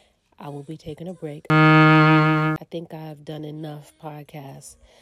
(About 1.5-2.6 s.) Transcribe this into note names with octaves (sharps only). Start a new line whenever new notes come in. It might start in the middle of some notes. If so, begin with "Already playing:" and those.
Already playing: D#3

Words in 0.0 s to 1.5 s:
I will be taking a break.